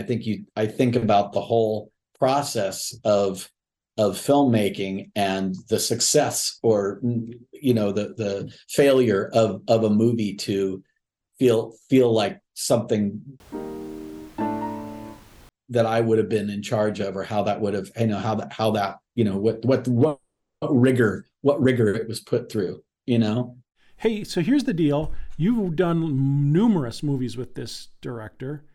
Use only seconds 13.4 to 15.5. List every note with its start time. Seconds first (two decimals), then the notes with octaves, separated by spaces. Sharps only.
13.52 D#3 G3 A#3 D#4
14.38 A2 A3 D4 A5
14.61 A#5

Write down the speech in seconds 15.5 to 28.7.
that I would have been in charge of or how that would have you know how that how that you know what what what rigor what rigor it was put through you know hey, so here's the deal. You've done numerous movies with this director.